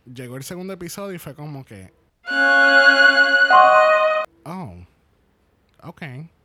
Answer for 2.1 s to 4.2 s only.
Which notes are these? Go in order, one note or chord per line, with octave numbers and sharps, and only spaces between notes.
C#4 F5 F#6
D#5 F#5 C6 C#6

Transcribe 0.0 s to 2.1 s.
Llegó el segundo episodio y fue como que,